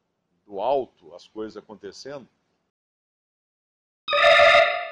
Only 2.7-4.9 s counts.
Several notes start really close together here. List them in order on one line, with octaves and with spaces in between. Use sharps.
D#6 D5 E5 F5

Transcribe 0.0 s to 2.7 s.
do alto as coisas acontecendo.